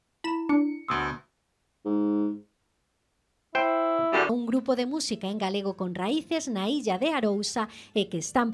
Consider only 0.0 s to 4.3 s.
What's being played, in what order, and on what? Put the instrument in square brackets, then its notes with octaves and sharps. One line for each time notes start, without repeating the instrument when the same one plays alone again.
[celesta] E4 [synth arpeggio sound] B5 E7
[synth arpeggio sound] D4 [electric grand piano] C#7
[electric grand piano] D2 B2 C6 [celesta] D#6 E6
[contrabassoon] G#2
[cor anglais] E4 [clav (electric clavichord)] C5 G5
[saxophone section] F#2 D3 G3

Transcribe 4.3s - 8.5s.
un grupo de música en galego con raíces na illa de Arousa e que están